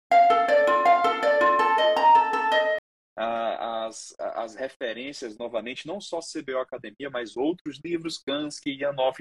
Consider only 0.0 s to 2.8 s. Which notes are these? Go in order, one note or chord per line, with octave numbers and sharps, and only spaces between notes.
F5
A4
D5
F4
F5
A4
D5
F4
A4
D#5
A#5
A4
A4
D#5